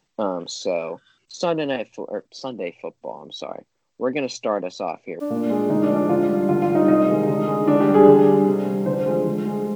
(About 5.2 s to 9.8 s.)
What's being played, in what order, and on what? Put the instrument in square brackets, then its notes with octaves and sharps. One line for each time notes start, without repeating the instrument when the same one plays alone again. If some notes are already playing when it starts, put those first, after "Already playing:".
Already playing: [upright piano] D4
A#2
G#3
D3 D#4
D4
F3 G#3
D4
D3 F4
G3
D3 F4
F4
G3
D#4
C3 D#4
D#3 G#3
D3
G#3
D3 D4
G4
G3
G#4
D3
G3
C3
G3
D3 C5
F3 G#3
D3
G#3